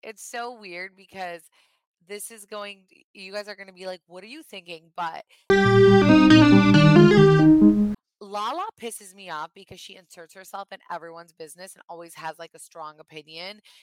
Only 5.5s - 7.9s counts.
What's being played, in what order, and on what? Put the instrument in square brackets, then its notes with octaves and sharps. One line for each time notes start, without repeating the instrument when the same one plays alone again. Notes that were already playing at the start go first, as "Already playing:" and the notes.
Already playing: [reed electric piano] G3 [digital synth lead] G4
[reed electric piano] A#2
G3
[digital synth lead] D4
[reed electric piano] C4 [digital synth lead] D#4
[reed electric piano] A#2 [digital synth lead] D#4
[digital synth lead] D4
[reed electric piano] G3
[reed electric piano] D#3 [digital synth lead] D4
[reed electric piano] G#3 [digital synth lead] F4
[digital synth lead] G#4
[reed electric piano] D#3 [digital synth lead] G4
[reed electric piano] D#4
G#3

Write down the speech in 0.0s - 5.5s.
It's so weird because this is going you guys are going to be like, "What are you thinking?" But